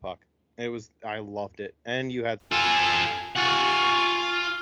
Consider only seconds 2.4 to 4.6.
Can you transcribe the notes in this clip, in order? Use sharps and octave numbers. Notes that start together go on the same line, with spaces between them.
F4 A4 G#5
F4 F#5 G#5 C#6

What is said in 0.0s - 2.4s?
puck. It was I loved it, and you had